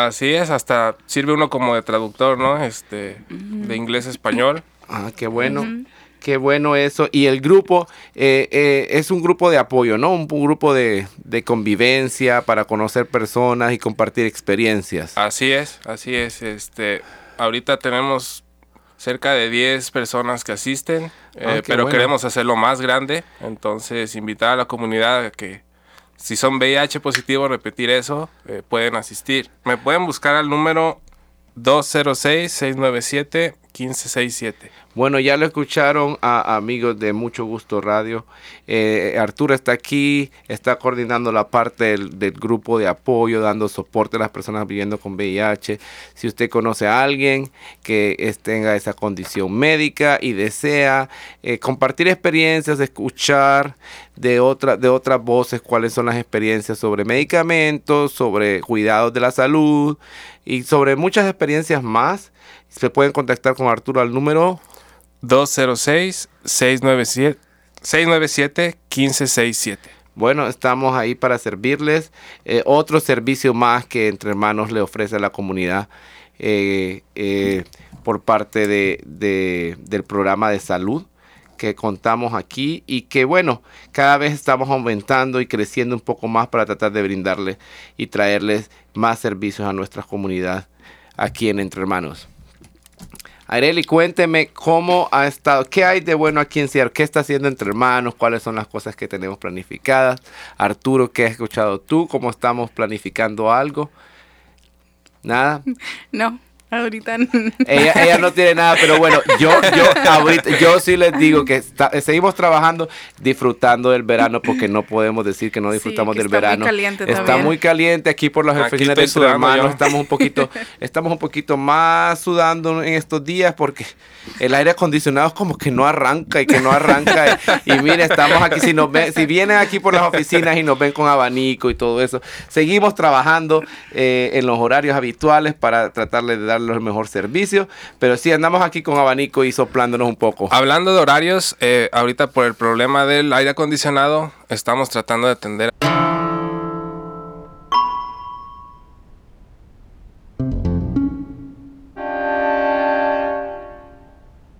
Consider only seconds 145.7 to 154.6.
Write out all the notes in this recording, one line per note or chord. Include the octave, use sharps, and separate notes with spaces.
D3 E3 F3
B5 C#6
C3
F1
F2
B1
C#4
C#4 D4 F4 G4 D#5 A5